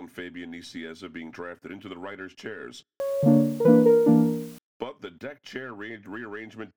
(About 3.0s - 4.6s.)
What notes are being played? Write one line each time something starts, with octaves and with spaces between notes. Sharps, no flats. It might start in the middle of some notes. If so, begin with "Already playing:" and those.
Already playing: C#5
D3 A#3 D4
A#4
E3 A#3 D4 B4
A#4
E3 A#3 D4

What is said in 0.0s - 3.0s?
and Fabian Nicieza being drafted into the writers' chairs.